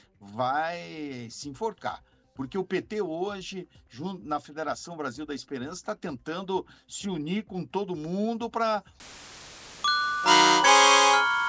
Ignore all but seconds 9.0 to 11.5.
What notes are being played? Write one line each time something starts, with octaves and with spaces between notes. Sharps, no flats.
D6 F#6
D#3 F#3 F5 A#5 B5 F#7
C#4 G#4 C5 G#6 C#7 G7
C#6 G7
F6